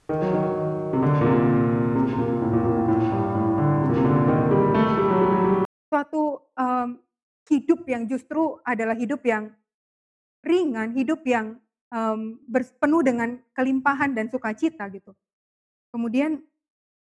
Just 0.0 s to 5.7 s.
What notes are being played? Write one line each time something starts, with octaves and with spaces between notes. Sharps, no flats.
D#3
F#3
D#3
C3
D3
A#2
C3
C3
C3
A#2
A2
A#2
A#2
A2
A2
G2
A2
D3
C3
A#2
C3
D3
D#3
G3
A3
G3
F#3
G3
F#3
G3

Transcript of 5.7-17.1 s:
Suatu um, hidup yang justru adalah hidup yang ringan, hidup yang um, penuh dengan kelimpahan dan sukacita gitu. Kemudian